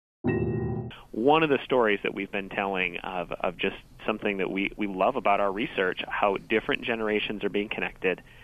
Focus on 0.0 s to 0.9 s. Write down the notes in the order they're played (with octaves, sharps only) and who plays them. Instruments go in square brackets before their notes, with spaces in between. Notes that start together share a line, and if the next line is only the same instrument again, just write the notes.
[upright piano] E1 D#2 A2 F4 A#6 E7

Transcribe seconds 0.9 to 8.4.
one of the stories that we've been telling of, of just something that we, we love about our research, how different generations are being connected.